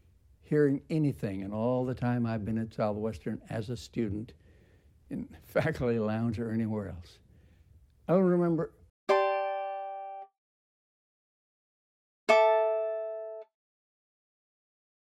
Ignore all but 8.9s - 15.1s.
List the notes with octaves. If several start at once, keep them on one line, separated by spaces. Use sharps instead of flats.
G4 D5 A5 C6
A4 E5 A5 D6